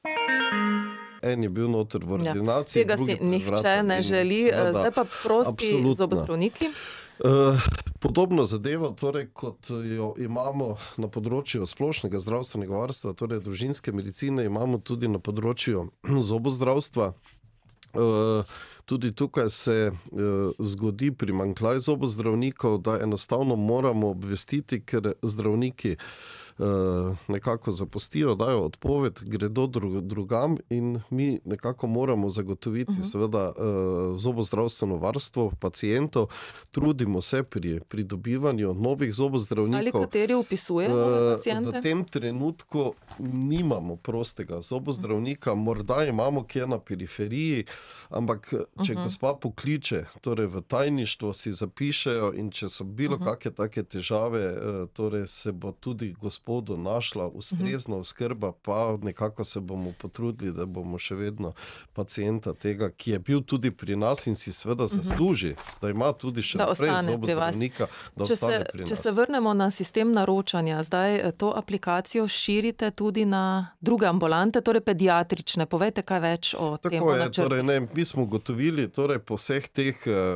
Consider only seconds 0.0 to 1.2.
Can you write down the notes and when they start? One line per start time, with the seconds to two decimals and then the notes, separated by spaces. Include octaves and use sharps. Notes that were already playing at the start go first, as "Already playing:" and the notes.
0.05 D#4
0.16 A#4
0.28 C4
0.40 A#4
0.52 G#3